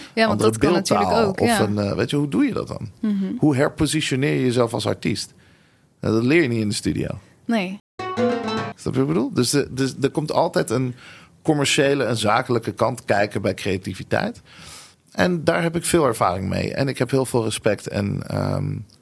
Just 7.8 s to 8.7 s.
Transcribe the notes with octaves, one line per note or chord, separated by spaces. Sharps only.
F#4
A#3 B3 F4
C4 A#4
A3 A4
C#3 G3